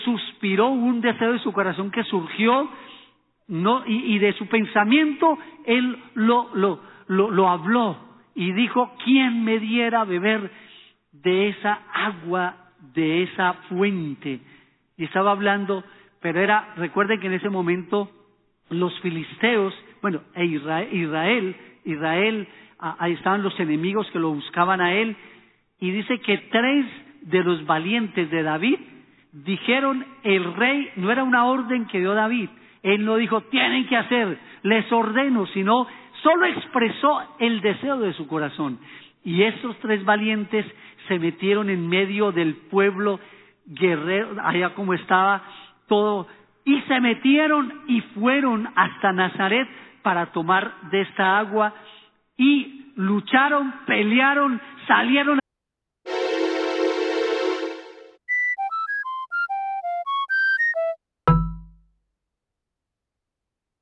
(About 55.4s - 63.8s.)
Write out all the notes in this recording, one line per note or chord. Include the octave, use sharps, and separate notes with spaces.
E4 F#4 A4 A#4 C5
B6
G5
E6
G#6
C6
F6
G5
F5
C#6
G6
A#6
E5
G1 E3 B5 E6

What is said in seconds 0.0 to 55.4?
suspiró un deseo de su corazón que surgió, no, y, de su pensamiento él lo, lo, lo, lo habló y dijo, ¿quién me diera a beber de esa agua, de esa fuente? Y estaba hablando, pero era, recuerden que en ese momento los filisteos, bueno, e Israel, Israel, Israel ahí estaban los enemigos que lo buscaban a él, y dice que tres de los valientes de David dijeron, el rey, no era una orden que dio David, él no dijo, tienen que hacer, les ordeno, sino solo expresó el deseo de su corazón. Y esos tres valientes se metieron en medio del pueblo guerrero, allá como estaba todo, y se metieron y fueron hasta Nazaret para tomar de esta agua y lucharon, pelearon, salieron